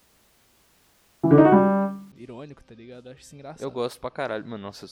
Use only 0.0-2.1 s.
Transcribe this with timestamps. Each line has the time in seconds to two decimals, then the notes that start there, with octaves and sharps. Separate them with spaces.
1.23 E3
1.31 D3
1.38 D#4
1.45 F#4
1.52 G3